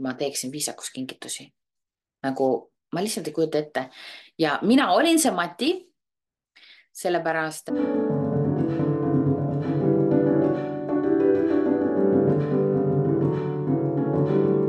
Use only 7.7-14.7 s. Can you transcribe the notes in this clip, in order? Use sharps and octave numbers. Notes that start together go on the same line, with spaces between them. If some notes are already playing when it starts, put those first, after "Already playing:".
Already playing: B3 D4
A3 C#4
A3 C#4
D3
C#3
D3
D3 F#3
C#3 E3
D3
C#3 E3
C#3 E3
C#3
D3
D3
C#3 E3
E3 G3
B3 D4
C#4 E4
D4 F#4
D4 F#4
E4 G4
G4 B4
E4 G4
D4 F#4
B3 D4
A3 C#4
G3 B3
C#3 E3
D3
G3 B3
C#3
D3
C#3 E3
D3 F#3
C#3 E3
A3 C#4
D3 F#3
E3 G3
F#3 A3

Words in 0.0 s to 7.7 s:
ma teeksin viisakuskingitusi. nagu ma lihtsalt ei kujuta ette ja mina olin see Mati sellepärast